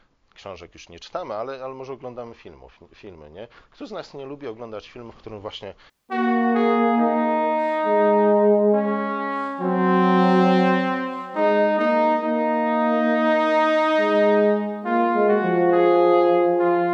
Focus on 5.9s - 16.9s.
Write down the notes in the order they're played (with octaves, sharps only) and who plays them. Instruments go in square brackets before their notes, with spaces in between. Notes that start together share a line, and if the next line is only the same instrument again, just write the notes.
[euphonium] A#3 [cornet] F#4
[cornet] G#4
D#4
[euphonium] G#3
[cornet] C#4
[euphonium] F#3 [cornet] C4
[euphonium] G#3 [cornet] D#4
[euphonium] A#3 [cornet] D#4
[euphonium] A#3 [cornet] D#4
[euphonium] G#3
[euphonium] A#3 [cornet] F4
[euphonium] G#3
[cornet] F#4
[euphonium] F3
[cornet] G#4
F4